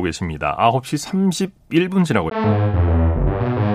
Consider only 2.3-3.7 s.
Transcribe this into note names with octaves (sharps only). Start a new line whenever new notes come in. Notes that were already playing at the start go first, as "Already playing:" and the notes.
A3
G#2
F2
E2
F#1
G2
B2
G#2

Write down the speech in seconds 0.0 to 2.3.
계십니다. 9시 31분 지나고